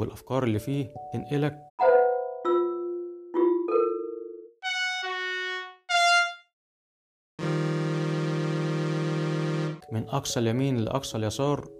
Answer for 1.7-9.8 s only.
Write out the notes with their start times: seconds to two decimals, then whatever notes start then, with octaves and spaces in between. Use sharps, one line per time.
1.79 B4 C5 E5 F#5 A#5 B5
2.45 F4 E6
3.34 E4 F4 G4
3.68 A4 A#4
4.65 F#5
5.04 F#4
5.90 F5
7.39 D#3 F3 G3